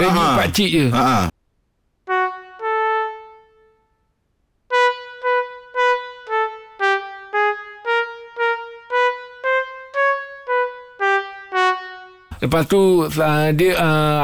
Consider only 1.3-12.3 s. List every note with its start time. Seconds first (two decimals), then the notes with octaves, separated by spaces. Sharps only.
2.09 F#4
2.62 A4
4.72 B4
5.24 B4
5.77 B4
6.30 A4
6.81 G4
7.34 G#4
7.87 A#4
8.39 A#4
8.92 B4
9.44 C5
9.96 C#5
10.49 B4
11.01 G4
11.54 F#4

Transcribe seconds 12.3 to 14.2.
Lepas tu uh, dia uh,